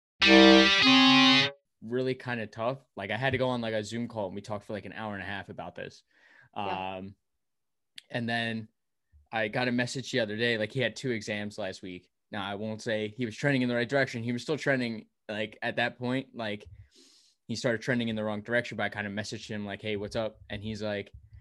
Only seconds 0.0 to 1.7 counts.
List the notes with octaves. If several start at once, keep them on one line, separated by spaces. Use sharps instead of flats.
C2 G3
C4 G#4 C#5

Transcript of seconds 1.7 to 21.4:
really kind of tough. Like i had to go on like a zoom call and we talked for like an hour and a half about this. Yeah. um and then i got a message the other day like he had two exams last week. Now i won't say he was trending in the right direction. He was still trending like at that point like he started trending in the wrong direction but i kind of messaged him like hey what's up? And he's like